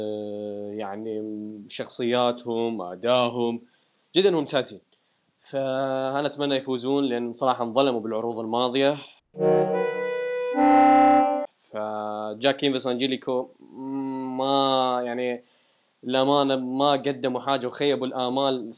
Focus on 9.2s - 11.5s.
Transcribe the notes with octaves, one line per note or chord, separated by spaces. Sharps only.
D#3 F#3
B4
C4 D4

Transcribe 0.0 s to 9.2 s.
يعني شخصياتهم ادائهم جدا ممتازين. فأنا أتمنى يفوزون لأن صراحة انظلموا بالعروض الماضية.